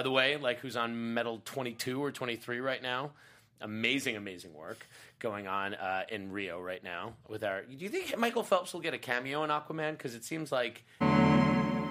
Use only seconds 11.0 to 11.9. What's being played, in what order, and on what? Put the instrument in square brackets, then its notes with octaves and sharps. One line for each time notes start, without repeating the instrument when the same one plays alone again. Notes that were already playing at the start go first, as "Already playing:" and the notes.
Already playing: [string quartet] E2 D3 F#3 A3 C6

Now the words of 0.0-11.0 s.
the way, like who's on medal twenty two or twenty three right now. Amazing, amazing work going on uh, in Rio right now with our. Do you think Michael Phelps will get a cameo in Aquaman? Because it seems like